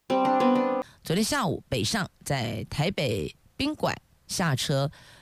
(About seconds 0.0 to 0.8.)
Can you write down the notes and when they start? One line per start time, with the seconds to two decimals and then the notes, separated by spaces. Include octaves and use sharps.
0.10 G3 C4
0.25 D4
0.40 B3 C4
0.55 D4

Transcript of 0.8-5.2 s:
昨天下午北上在台北宾馆下车，